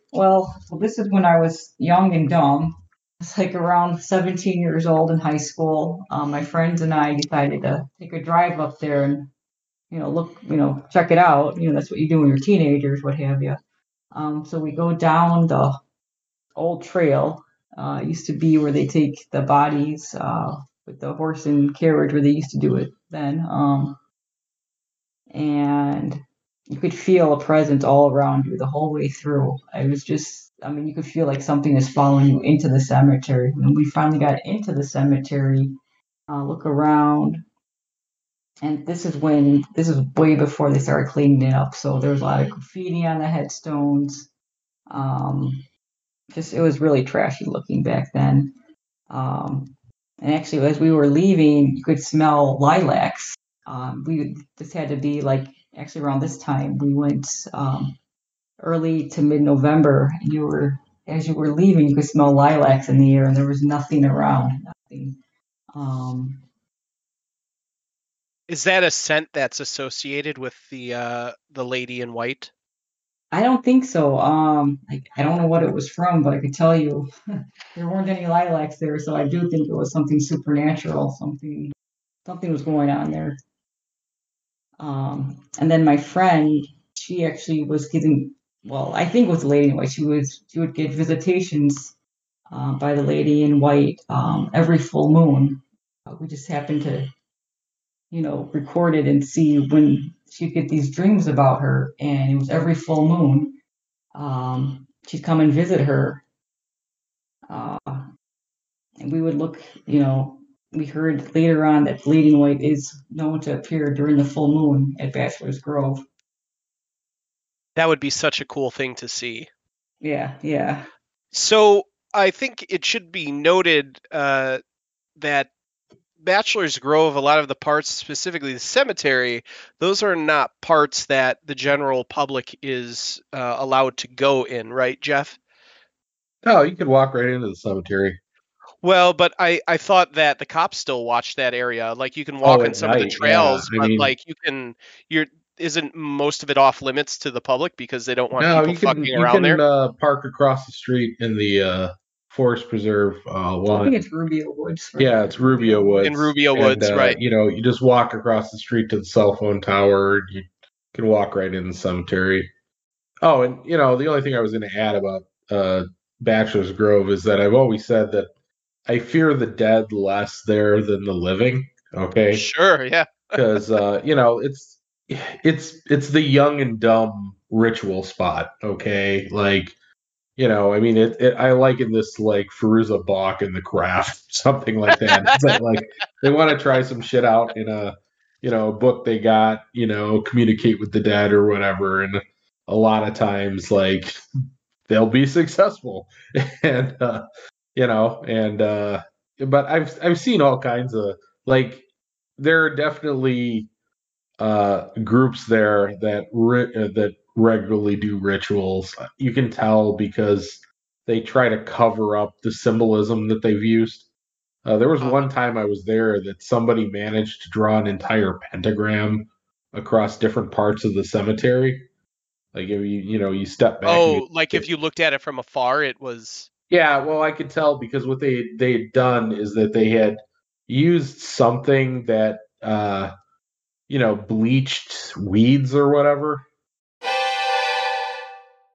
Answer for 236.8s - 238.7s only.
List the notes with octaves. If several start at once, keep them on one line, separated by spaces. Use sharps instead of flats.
B4 C5 D5 G5 A5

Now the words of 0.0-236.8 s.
Well, well, this is when I was young and dumb. It's like around 17 years old in high school. Um, my friends and I decided to take a drive up there and, you know, look, you know, check it out. You know, that's what you do when you're teenagers, what have you. Um, so we go down the old trail. Uh, used to be where they take the bodies uh, with the horse and carriage, where they used to do it then. Um, and you could feel a presence all around you the whole way through. It was just, I mean, you could feel like something is following you into the cemetery. When we finally got into the cemetery, uh, look around, and this is when this is way before they started cleaning it up. So there was a lot of graffiti on the headstones. Um, just it was really trashy looking back then. Um, and actually, as we were leaving, you could smell lilacs. Um, we this had to be like actually around this time. We went um, early to mid November, and you were as you were leaving, you could smell lilacs in the air, and there was nothing around. Nothing. Is that a scent that's associated with the uh the lady in white? I don't think so. Um, I, I don't know what it was from, but I could tell you there weren't any lilacs there, so I do think it was something supernatural. Something, something was going on there. Um, and then my friend, she actually was getting, well, I think it was the lady in white. She was, she would get visitations uh, by the lady in white um, every full moon. Uh, we just happened to, you know, record it and see when she'd get these dreams about her, and it was every full moon. Um, she'd come and visit her, uh, and we would look. You know, we heard later on that Lady White is known to appear during the full moon at Bachelor's Grove. That would be such a cool thing to see. Yeah, yeah. So I think it should be noted uh, that Bachelor's Grove, a lot of the parts, specifically the cemetery, those are not parts that the general public is uh, allowed to go in, right, Jeff? No, you could walk right into the cemetery. Well, but I, I thought that the cops still watch that area. Like you can walk Oh, in at some of the night, yeah. trails, but mean- like you can you're isn't most of it off limits to the public because they don't want no, people can fucking you around can there. uh, park across the street in the uh, Forest Preserve uh, I think it's Rubio Woods. right? Yeah, it's Rubio Woods. In Rubio And, Woods, uh, right. You know, you just walk across the street to the cell phone tower. You can walk right in the cemetery. Oh, and you know, the only thing I was going to add about uh, Bachelor's Grove is that I've always said that I fear the dead less there than the living. Okay, Sure, yeah. because uh, you know it's it's it's the young and dumb ritual spot. Okay, like you know, I mean, it, it I liken this like Fairuza Balk in The Craft, something like that. Like, like they want to try some shit out in a you know book they got, you know, communicate with the dead or whatever, and a lot of times like they'll be successful, and uh, you know, and uh, but I've I've seen all kinds of like there are definitely uh, groups there that uh, that regularly do rituals. You can tell because they try to cover up the symbolism that they've used. Uh, there was Uh-huh. one time I was there that somebody managed to draw an entire pentagram across different parts of the cemetery. Like if you you know you step back. Oh, you- like if you looked at it from afar, it was. Yeah, well, I could tell because what they they'd done is that they had used something that uh, you know bleached weeds or whatever,